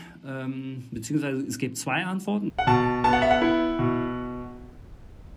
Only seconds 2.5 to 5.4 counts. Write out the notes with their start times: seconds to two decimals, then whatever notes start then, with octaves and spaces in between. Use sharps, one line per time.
2.59 F#5
2.67 B2 A5
3.04 B3 A5
3.13 F#5
3.22 E5
3.31 F#5
3.42 E4
3.79 B2